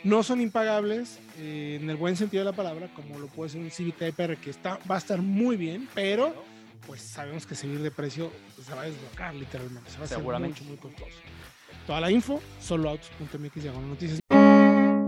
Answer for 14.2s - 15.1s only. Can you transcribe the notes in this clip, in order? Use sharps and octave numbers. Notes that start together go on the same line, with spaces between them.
G#3 C#4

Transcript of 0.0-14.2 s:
No son impagables eh, en el buen sentido de la palabra, como lo puede ser un Civic Type R, que está, va a estar muy bien, pero pues sabemos que seguir de precio pues, se va a desbloquear literalmente. Se va a hacer mucho, muy costoso. Toda la info, soloautos.mx noticias.